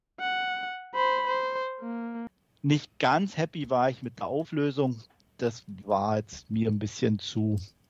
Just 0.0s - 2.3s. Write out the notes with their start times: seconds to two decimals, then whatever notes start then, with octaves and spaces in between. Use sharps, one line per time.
0.20 F#5
0.95 C5 B5
1.27 C5
1.81 A#3